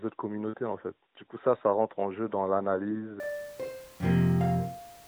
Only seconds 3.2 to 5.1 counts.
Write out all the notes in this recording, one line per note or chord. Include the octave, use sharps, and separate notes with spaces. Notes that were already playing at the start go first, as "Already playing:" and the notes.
Already playing: D5
C5
F2 C3 F3 A#3
F5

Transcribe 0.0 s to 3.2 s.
autres communautés, en fait. Du coup, ça, ça rentre en jeu dans l'analyse